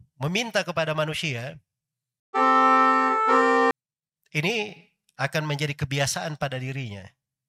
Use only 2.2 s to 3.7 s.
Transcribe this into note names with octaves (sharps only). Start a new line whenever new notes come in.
C4 G4 A4
C4 G4 A#4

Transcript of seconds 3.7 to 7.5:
ini akan menjadi kebiasaan pada dirinya.